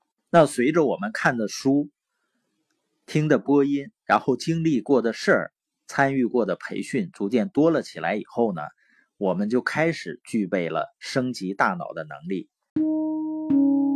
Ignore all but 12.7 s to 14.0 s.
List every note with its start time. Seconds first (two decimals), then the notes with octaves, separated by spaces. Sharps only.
12.76 D#4
13.50 C#4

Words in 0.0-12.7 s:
那随着我们看的书、听的播音，然后经历过的事儿、参与过的培训逐渐多了起来以后呢？我们就开始具备了升级大脑的能力。